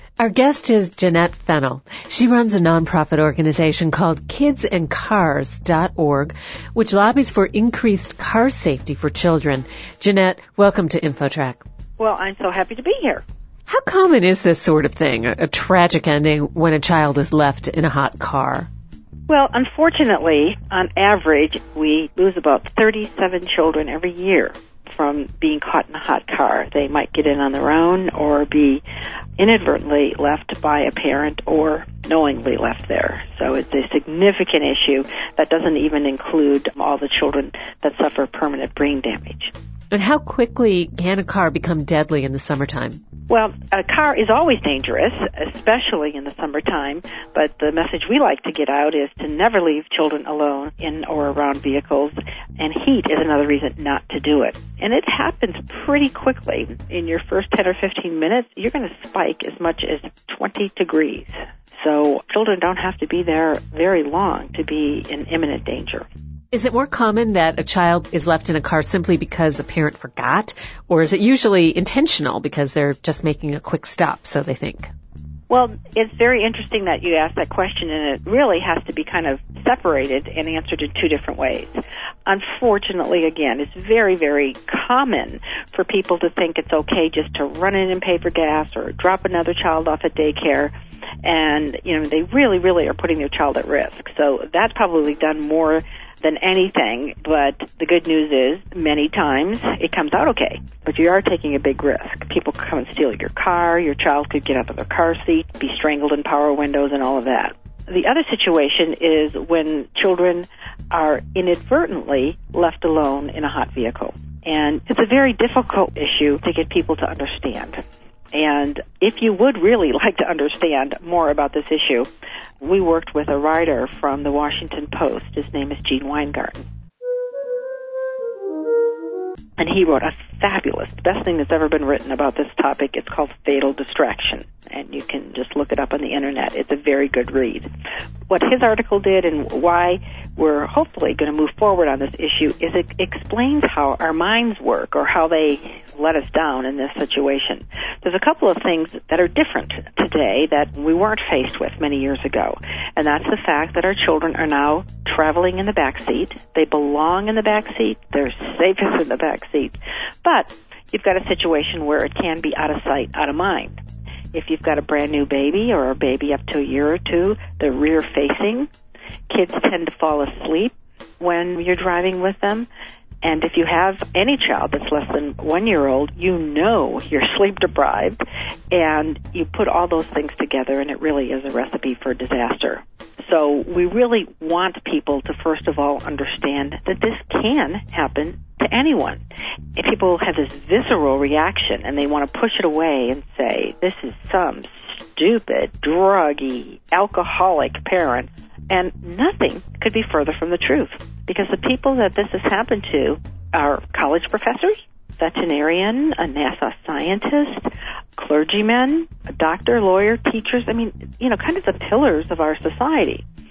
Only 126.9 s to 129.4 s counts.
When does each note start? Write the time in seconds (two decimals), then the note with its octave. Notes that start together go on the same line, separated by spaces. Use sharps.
127.01 B4
127.33 C#5
127.45 B4
127.61 C5
127.92 C5
128.20 A#4
128.35 G4
128.48 D#4
128.64 A#4
128.97 E4
129.11 F#4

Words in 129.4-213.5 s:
And he wrote a fabulous, best thing that's ever been written about this topic. It's called Fatal Distraction. And you can just look it up on the internet. It's a very good read. What his article did and why we're hopefully going to move forward on this issue is it explains how our minds work or how they let us down in this situation. There's a couple of things that are different today that we weren't faced with many years ago. And that's the fact that our children are now traveling in the back seat. They belong in the back seat. They're safest in the back seat. But you've got a situation where it can be out of sight, out of mind. If you've got a brand new baby or a baby up to a year or two, they're rear facing. Kids tend to fall asleep when you're driving with them. And if you have any child that's less than one year old, you know you're sleep deprived and you put all those things together and it really is a recipe for disaster. So we really want people to first of all understand that this can happen to anyone. If people have this visceral reaction and they want to push it away and say, this is some stupid, druggy, alcoholic parent, and nothing could be further from the truth. Because the people that this has happened to are college professors, veterinarian, a NASA scientist, clergymen, a doctor, lawyer, teachers. I mean, you know, kind of the pillars of our society.